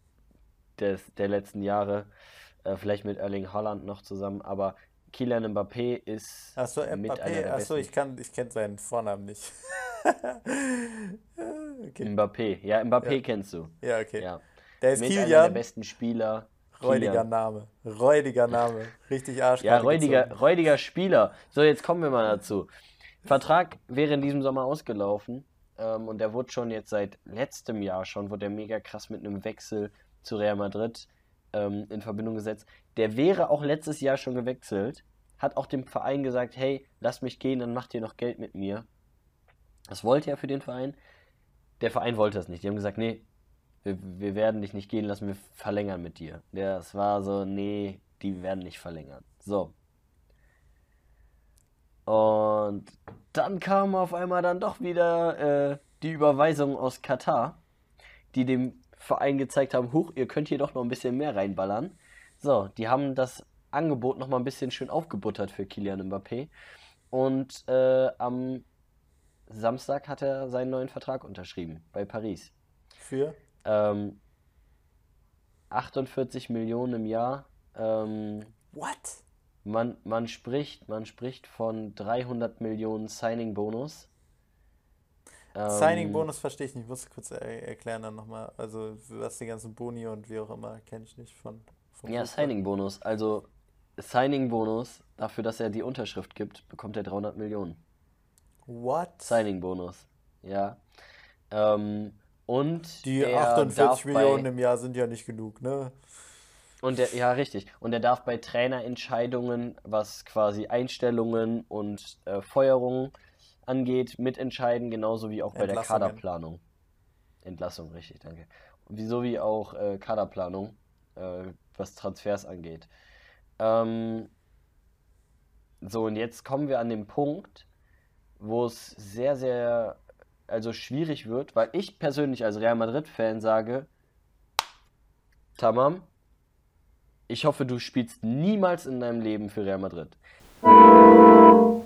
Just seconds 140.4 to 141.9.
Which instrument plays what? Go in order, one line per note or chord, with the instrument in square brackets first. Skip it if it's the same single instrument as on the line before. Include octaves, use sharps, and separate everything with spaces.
[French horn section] G2 A3 A#3 [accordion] E4 B4 B5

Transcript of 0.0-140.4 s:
des, der letzten Jahre. Äh, vielleicht mit Erling Haaland noch zusammen, aber Kylian Mbappé ist Achso, Mbappé, achso, ich kann, ich kenne seinen Vornamen nicht. okay. Mbappé, ja, Mbappé ja. kennst du. Ja, okay. Ja. Der ist mit Kilian. Einer der besten Spieler. Räudiger Name. Räudiger Name. Richtig arsch. Ja, räudiger, räudiger Spieler. So, jetzt kommen wir mal dazu. Vertrag wäre in diesem Sommer ausgelaufen. Ähm, und der wurde schon jetzt seit letztem Jahr schon, wurde der mega krass mit einem Wechsel zu Real Madrid ähm, in Verbindung gesetzt. Der wäre auch letztes Jahr schon gewechselt. Hat auch dem Verein gesagt, hey, lass mich gehen, dann macht ihr noch Geld mit mir. Das wollte er für den Verein. Der Verein wollte das nicht. Die haben gesagt, nee, wir, wir werden dich nicht gehen lassen, wir verlängern mit dir. Das war so, nee, die werden nicht verlängern. So. Und dann kam auf einmal dann doch wieder äh, die Überweisung aus Katar, die dem Verein gezeigt haben, huch, ihr könnt hier doch noch ein bisschen mehr reinballern. So, die haben das Angebot noch mal ein bisschen schön aufgebuttert für Kilian Mbappé. Und äh, am Samstag hat er seinen neuen Vertrag unterschrieben bei Paris. Für? Ähm, 48 Millionen im Jahr. Ähm, What? Man, man, spricht, man spricht von 300 Millionen Signing-Bonus. Ähm, Signing-Bonus verstehe ich nicht. Ich muss kurz er erklären dann nochmal. Also, was die ganzen Boni und wie auch immer, kenne ich nicht von. Ja, Signing-Bonus. Also, Signing-Bonus, dafür, dass er die Unterschrift gibt, bekommt er 300 Millionen. What? Signing-Bonus. Ja. Ähm, und die 48 Millionen im Jahr sind ja nicht genug, ne? Und der, ja, richtig. Und er darf bei Trainerentscheidungen, was quasi Einstellungen und äh, Feuerungen angeht, mitentscheiden, genauso wie auch bei der Kaderplanung. Entlassung, richtig, danke. Wieso wie auch äh, Kaderplanung, äh, was Transfers angeht. Ähm, so, und jetzt kommen wir an den Punkt, wo es sehr, sehr also schwierig wird, weil ich persönlich als Real Madrid-Fan sage, Tamam, ich hoffe, du spielst niemals in deinem Leben für Real Madrid.